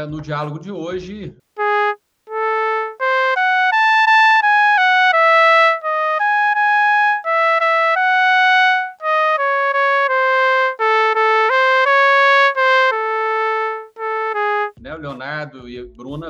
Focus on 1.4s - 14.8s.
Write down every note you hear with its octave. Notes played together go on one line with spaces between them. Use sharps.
G#4
A4
C5
F#5
A5
A5
G#5
F#5
E5
D#5
G#5
G#5
E5
E5
F#5
D#5
C#5
C#5
C5
A4
A4
C5
C#5
C5
A4
A4
G#4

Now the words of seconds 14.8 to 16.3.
né, o Leonardo e a Bruna